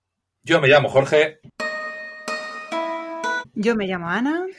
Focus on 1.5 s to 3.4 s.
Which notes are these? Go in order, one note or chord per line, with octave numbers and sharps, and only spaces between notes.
D#5
D#5
E4
B4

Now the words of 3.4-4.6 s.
Yo me llamo Ana.